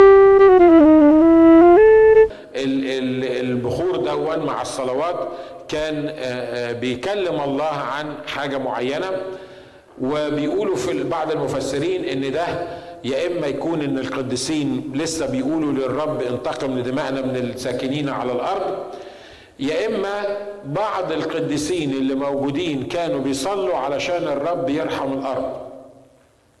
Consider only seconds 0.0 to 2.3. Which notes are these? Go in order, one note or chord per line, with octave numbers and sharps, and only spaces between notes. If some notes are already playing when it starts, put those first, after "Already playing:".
Already playing: G4
G4
F#4
F4
E4
D4
D#4
D4
D#4
E4
F4
A4
A4